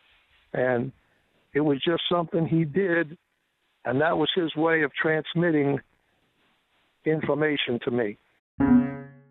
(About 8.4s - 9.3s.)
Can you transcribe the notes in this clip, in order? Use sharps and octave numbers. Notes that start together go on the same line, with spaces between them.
C#3 C#4
B3